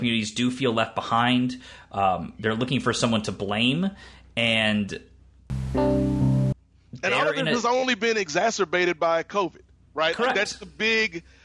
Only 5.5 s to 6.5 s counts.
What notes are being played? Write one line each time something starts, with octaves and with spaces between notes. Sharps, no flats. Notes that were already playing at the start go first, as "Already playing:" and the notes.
Already playing: C2
C3 G3 D4
C2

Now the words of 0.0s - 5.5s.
communities do feel left behind. Um, they're looking for someone to blame, and